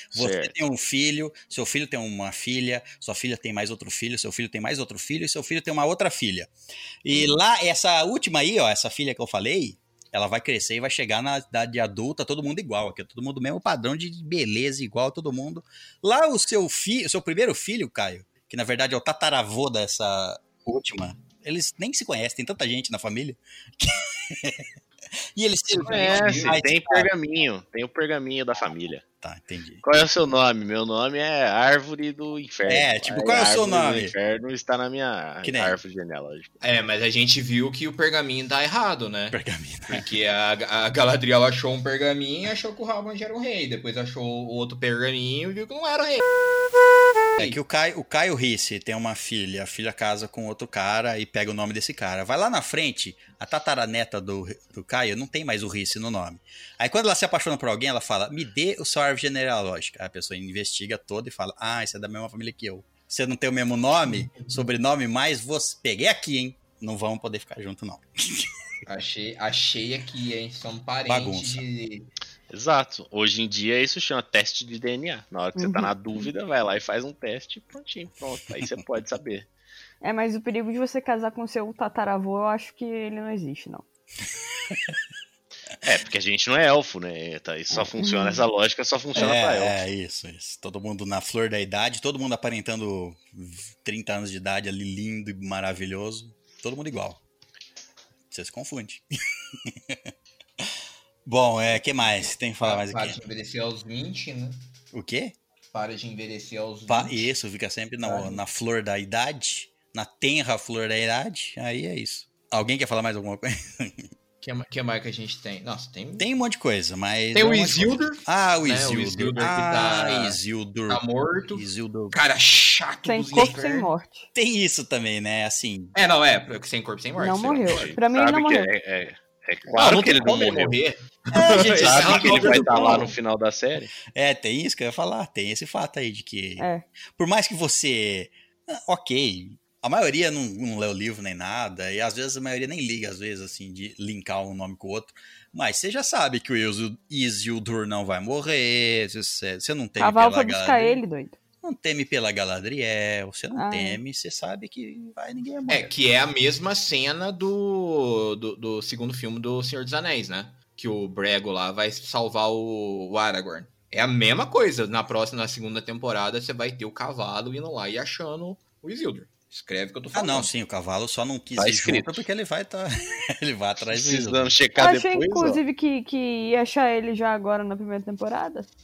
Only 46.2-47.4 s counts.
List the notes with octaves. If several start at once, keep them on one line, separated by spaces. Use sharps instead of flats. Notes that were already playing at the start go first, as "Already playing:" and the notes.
Already playing: B4
B4
A4